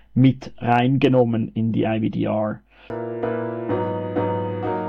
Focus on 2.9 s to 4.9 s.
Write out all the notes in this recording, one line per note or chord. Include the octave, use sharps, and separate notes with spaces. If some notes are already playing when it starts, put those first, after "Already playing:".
Already playing: A#2 A#3 E4 B4
A#2 A#3 E4 B4
G#2 F#3 B3 D#4
G#2 F#3 B3 D#4
F#3 A#3 D#4 F#4